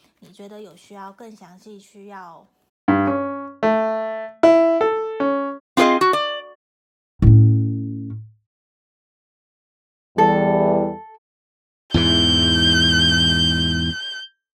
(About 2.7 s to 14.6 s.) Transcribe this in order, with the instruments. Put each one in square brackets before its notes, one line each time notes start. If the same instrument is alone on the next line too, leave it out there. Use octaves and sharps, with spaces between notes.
[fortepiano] G2
C#4
A3
E4
A4
C#4
[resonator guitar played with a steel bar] C4 F4 G#4 B4 C5 D#5
F#4
D5
[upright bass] A2 C#4
[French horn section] E2 E3 G3 [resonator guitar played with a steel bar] A4
[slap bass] E2 G#2 E3 [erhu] G6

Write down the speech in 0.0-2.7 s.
你觉得有需要更详细，需要